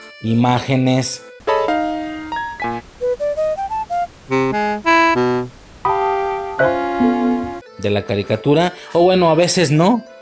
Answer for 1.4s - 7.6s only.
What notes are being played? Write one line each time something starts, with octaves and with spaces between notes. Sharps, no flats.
G#4 A4 C#5 D#5 A5 B5
D#4 F5
A#5 G#6
A#2 G#5 B6
B4
D5
D#5
G5
A5
F5
C3
G#3
E4
B2
G4 F5 A5 B5 D#6
C#4 F4 C5 E5 F#6
B3 A4